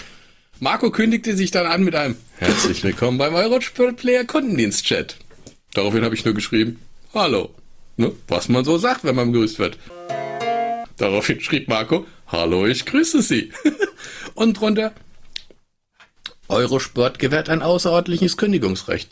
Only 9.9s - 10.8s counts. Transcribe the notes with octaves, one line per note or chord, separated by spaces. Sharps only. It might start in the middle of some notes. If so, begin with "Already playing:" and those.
Already playing: F3
C#3 A3
A3 A#3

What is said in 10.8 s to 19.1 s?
Daraufhin schrieb Marco, Hallo, ich grüße Sie. Und drunter, Eurosport gewährt ein außerordentliches Kündigungsrecht.